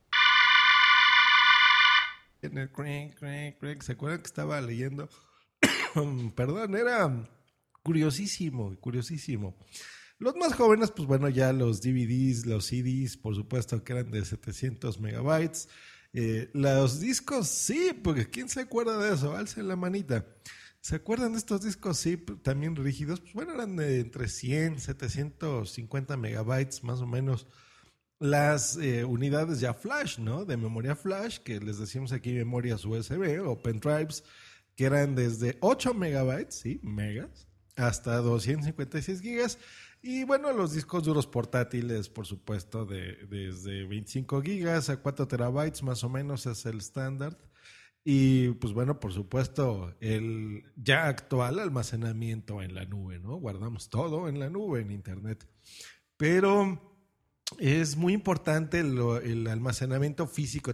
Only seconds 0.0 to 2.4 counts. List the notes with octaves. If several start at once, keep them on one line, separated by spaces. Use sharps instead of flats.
B5 C6 D6 F#6 A6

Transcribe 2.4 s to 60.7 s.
en el crank, crank, crank. ¿Se acuerdan que estaba leyendo? Perdón, era curiosísimo, curiosísimo. Los más jóvenes, pues bueno, ya los DVDs, los CDs, por supuesto que eran de 700 megabytes. Eh, los discos, sí, porque ¿quién se acuerda de eso? Alcen la manita. ¿Se acuerdan de estos discos, sí, también rígidos? Pues bueno, eran de entre 100, 750 megabytes más o menos. Las eh, unidades ya flash, ¿no? De memoria flash, que les decimos aquí memorias USB o pendrives, que eran desde 8 megabytes, sí, megas, hasta 256 gigas. Y bueno, los discos duros portátiles, por supuesto, de, desde 25 gigas a 4 terabytes más o menos es el estándar. Y pues bueno, por supuesto, el ya actual almacenamiento en la nube, ¿no? Guardamos todo en la nube, en Internet. Pero es muy importante el almacenamiento físico